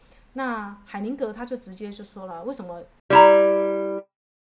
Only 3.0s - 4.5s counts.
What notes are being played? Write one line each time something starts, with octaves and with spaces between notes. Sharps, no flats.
G3 E4 A#5